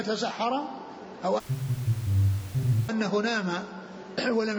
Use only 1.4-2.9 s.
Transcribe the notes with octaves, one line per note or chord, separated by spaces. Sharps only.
C3
B2
A2
G2
C3
B2
A2